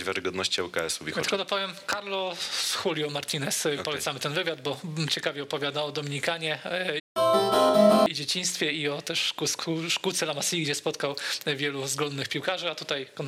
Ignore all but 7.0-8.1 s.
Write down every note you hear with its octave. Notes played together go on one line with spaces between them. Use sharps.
E4 C5
G3 A4
C4 D#4 F4 G#4 A#4 B4
E3 G#3 E5
A3 C4 D4 D#4 F4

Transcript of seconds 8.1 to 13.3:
i dzieciństwie i o też szkół, szkół, szkółce La Masie, gdzie spotkał wielu zdolnych piłkarzy, a tutaj